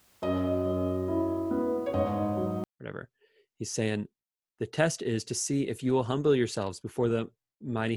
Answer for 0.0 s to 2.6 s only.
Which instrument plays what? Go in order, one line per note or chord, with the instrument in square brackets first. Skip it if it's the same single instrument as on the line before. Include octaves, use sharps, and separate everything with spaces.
[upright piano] F#2 [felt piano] D#5
[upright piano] F#2
E4
B3
[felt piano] C#5
[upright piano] G#2 [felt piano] D#5
[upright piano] F#3